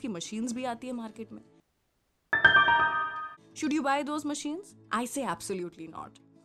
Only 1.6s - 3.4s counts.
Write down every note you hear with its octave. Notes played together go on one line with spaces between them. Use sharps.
A6
G6
D6
A#5
D#6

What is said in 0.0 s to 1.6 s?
की मशीन्स भी आती है मार्केट में।